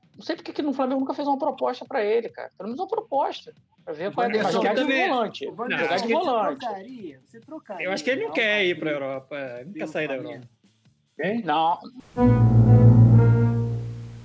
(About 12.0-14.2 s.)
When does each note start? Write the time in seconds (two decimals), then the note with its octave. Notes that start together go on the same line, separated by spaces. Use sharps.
12.17 A#1 A2 B3
12.65 B3
13.12 A#3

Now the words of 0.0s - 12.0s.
não sei porque que no Flamengo nunca fez uma proposta para ele, cara. Pelo menos uma proposta. Pra ver qual é a jogar de volante. Não, jogar de volante. Trocaria, você trocaria, eu acho que ele não quer ir pra Europa. Ele não quer sair da Europa. Hein? Não,